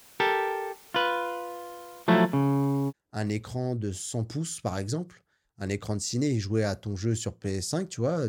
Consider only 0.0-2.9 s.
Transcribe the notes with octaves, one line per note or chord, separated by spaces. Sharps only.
G4 A4 A#4
F4 B4
F3 F#3 A3 E4
C#3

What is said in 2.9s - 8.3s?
un écran de 100 pouces, par exemple. Un écran de ciné et jouer à ton jeu sur PS5, tu vois.